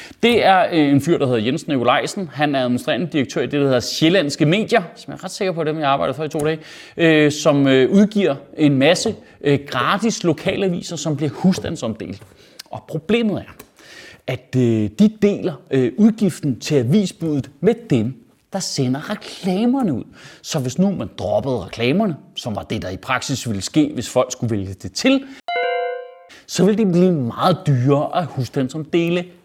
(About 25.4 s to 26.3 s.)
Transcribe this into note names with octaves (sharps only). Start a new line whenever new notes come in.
F5
B4
C5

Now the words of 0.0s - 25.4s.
det er øh, en fyr, der hedder Jens Nikolajsen. Han er administrerende direktør i det, der hedder Sjællandske Medier, som jeg er ret sikker på, dem jeg arbejder for i to dage, øh, som udgiver en masse gratis lokalaviser, som bliver husstandsomdelt. Og problemet er, at de deler udgiften til avisbuddet med dem, der sender reklamerne ud. Så hvis nu man droppede reklamerne, som var det, der i praksis ville ske, hvis folk skulle vælge det til,